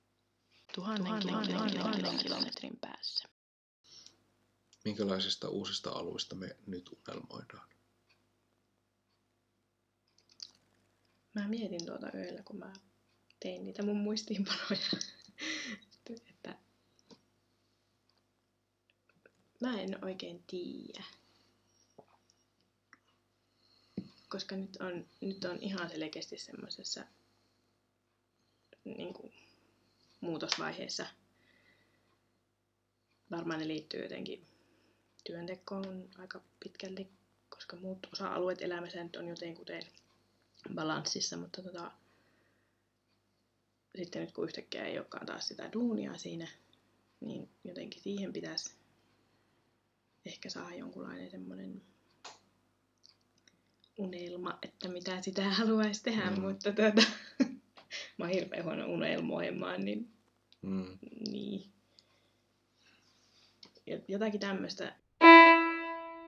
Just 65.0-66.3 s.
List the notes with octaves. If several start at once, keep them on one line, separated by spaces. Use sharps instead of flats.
E4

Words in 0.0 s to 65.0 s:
Tuhannen, tuhannen, tuhannen, tuhannen kilometrin päässä. Minkälaisista uusista alueista me nyt unelmoidaan? Mä mietin tuota yöllä, kun mä tein niitä mun muistiinpanoja, että mä en oikein tiedä. Koska nyt on, nyt on ihan selkeästi semmoisessa niin kuin, muutosvaiheessa. Varmaan ne liittyy jotenkin työntekoon aika pitkälti, koska muut osa-alueet elämässä nyt on jotenkin balanssissa, mutta tota, sitten nyt kun yhtäkkiä ei olekaan taas sitä duunia siinä, niin jotenkin siihen pitäisi ehkä saada jonkunlainen semmoinen unelma, että mitä sitä haluaisi tehdä, mm. mutta tuota, mä oon hirveän huono unelmoimaan, niin, mm. niin. Jotakin tämmöistä,